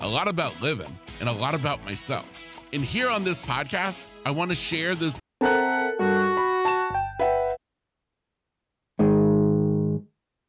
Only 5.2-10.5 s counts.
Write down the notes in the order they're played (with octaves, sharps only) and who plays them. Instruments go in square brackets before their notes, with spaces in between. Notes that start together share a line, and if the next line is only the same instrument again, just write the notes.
[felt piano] C4 A#5 F#6 [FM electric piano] A4 A#4 A5 [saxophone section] E5 F#5
[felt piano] G2 [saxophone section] F#4
[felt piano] B5
A5 E7
[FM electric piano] G1 G5
[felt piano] B4 E5 F#5
[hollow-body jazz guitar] G#2 D#3 G#3